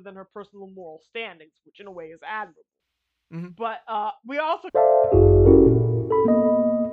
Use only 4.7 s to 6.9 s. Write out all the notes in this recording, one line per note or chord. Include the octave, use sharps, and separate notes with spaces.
A4 C5 D5 E5 F5 A5
G1 F#2 E4 F#4 G#4 D5
C#4 E4 F#4 G4 A4 A#4
A#2
A4 B5
A#3 B3 D#5